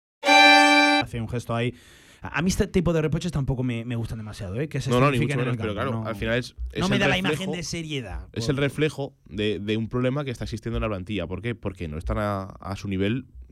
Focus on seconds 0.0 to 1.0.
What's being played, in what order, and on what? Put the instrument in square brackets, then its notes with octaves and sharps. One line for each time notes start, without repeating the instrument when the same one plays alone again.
[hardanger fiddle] D4 G5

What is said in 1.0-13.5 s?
hace un gesto ahí. A mí este tipo de reproches tampoco me, gustan demasiado, ¿eh? Que se no, no, ni mucho menos, pero claro, al final es. no me da la imagen de seriedad. Es el reflejo de, un problema que está existiendo en la plantilla. ¿Por qué? Porque no están a, a su nivel